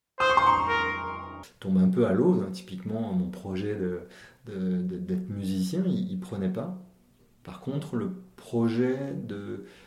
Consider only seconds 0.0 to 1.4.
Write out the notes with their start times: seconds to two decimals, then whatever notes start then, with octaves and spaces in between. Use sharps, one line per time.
0.20 C5 D#6
0.30 C#6
0.37 C6
0.46 A#5 C#6
0.68 A#4